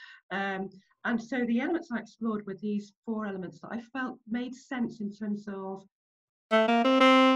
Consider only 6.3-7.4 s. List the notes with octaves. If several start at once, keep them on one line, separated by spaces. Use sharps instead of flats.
A3
A#3
C4
C4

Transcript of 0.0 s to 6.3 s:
Um, and so the elements I explored were these four elements that I felt made sense in terms of